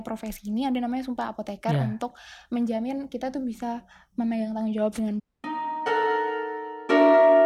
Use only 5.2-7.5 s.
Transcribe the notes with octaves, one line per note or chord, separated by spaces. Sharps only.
D#4
A4 A#4 F#5
D4 E4 F#4 A#4 E5